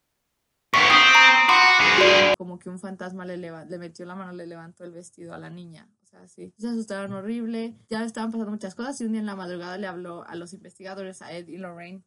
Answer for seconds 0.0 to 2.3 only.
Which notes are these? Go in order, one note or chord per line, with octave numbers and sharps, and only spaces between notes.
G2 B3 C#6
C4 D#6
A#5
F#4 B5 C6 D6
G2 G#4
F#4 D5